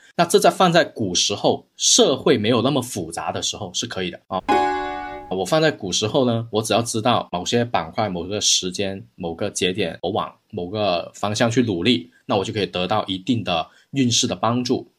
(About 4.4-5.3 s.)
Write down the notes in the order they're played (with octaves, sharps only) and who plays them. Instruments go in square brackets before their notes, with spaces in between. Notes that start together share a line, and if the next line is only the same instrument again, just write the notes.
[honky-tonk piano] D4 F#4 [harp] G#5 C6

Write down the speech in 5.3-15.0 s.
我放在古时候呢，我只要知道某些板块、某个时间、某个节点，我往某个方向去努力，那我就可以得到一定的运势的帮助。